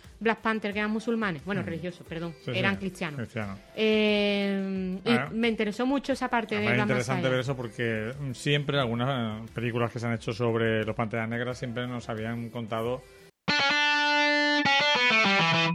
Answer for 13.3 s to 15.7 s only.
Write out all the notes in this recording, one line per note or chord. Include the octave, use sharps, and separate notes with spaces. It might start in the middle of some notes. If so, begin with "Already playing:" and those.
D4
C#4
D4
C#4
D4
B3
A3
G3
E3
E3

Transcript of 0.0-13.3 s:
Black Panther, que eran musulmanes, bueno, religiosos, perdón, Sí, sí, eran cristianos. cristianos. Eh, y Ah. me interesó mucho esa parte de es interesante ver eso porque mm, siempre algunas eh, películas que se han hecho sobre los panteras negras siempre nos habían contado